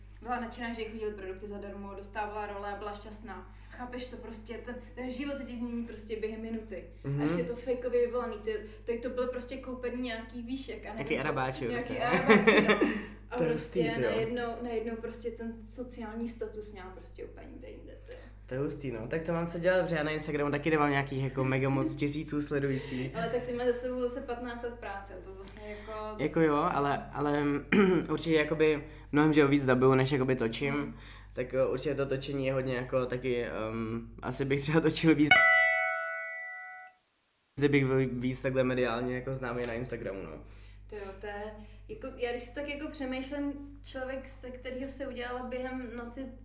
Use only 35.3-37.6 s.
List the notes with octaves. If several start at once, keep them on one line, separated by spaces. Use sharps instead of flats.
E5 F#5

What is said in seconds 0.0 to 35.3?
byla nadšená, že jí chodili produkty zadarmo, dostávala role a byla šťastná. Chápeš to prostě, ten, ten život se ti změní prostě během minuty. Mm-hmm. A ještě to fakeově vyvolaný, ty, to, to byl prostě koupený nějaký výšek. A nějaký arabáči. Nějaký arabáči, no. A to prostě hustý, najednou, najednou prostě ten sociální status měl prostě úplně někde jinde. To je hustý, no. Tak to mám co dělat, protože já na Instagramu taky nemám nějakých jako mega moc tisíců sledující. ale tak ty máš za sebou zase 15 let práce, to zase jako... Jako jo, ale, ale určitě jakoby mnohem, že víc dabuju, než jakoby točím. Hmm. Tak eh, určitě to točení je hodně jako taky, um, asi bych třeba točil víc,